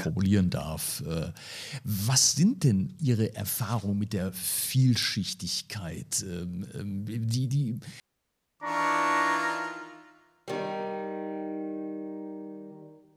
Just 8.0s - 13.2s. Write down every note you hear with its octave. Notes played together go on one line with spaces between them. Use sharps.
D#3 E3 D4 F4 A#5 C#6
D#3 G3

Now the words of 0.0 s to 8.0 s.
formulieren darf. Äh, was sind denn Ihre Erfahrungen mit der Vielschichtigkeit? Ähm, ähm die, die,